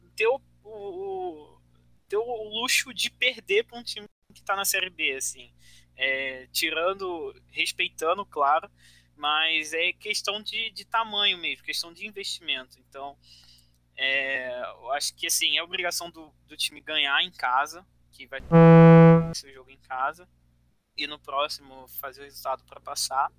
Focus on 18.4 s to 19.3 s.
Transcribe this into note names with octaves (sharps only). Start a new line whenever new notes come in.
E3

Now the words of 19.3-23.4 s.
ser o jogo em casa, e no próximo fazer o resultado para passar.